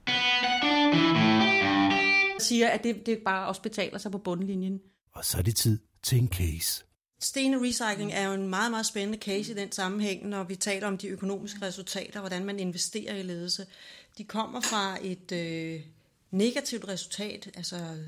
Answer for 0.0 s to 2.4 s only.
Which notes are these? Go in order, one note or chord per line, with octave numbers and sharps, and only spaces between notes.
B3
F#5
D4
E3
A2
G4
G2
G4